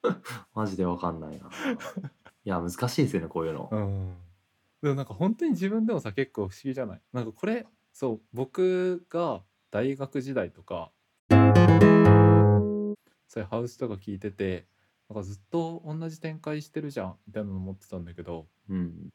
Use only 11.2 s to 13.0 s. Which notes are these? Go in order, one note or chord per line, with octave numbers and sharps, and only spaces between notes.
G#2 C4 E4
F3
E3
E3 G#3
G#2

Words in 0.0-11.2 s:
マジで分かんないな。いや難しいですよねこういうの、うん、でもなんか本当に自分でもさ結構不思議じゃない？なんかこれそう僕が大学時代とか